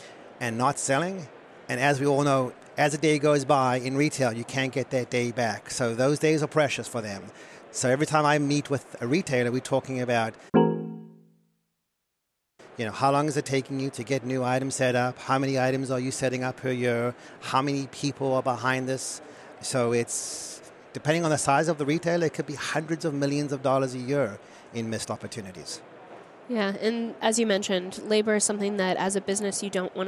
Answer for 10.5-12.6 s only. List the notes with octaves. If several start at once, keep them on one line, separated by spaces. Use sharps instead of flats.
E3 A3 C4 F#4 G#4 A#4